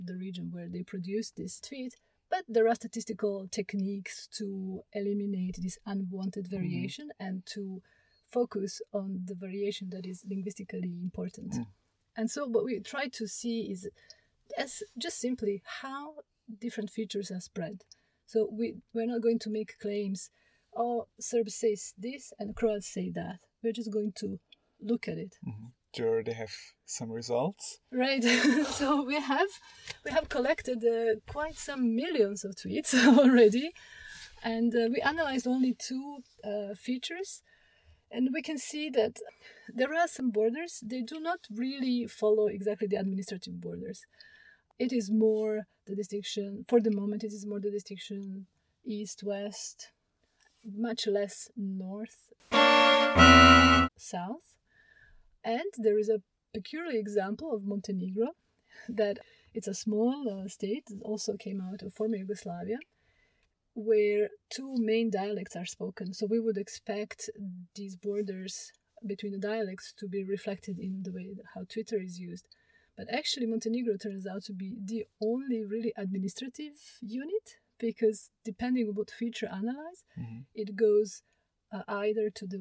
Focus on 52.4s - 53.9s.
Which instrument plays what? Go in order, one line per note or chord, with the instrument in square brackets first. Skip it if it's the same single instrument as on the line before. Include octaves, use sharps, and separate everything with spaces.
[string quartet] A#3 D4 C#5
E2 C4 E5 F6 F#6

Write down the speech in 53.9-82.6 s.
south. And there is a peculiar example of montenegro that it's a small uh, state that also came out of former yugoslavia where two main dialects are spoken. So we would expect these borders between the dialects to be reflected in the way how twitter is used but actually, Montenegro turns out to be the only really administrative unit because depending on what feature analyze, mm-hmm. it goes uh, either to the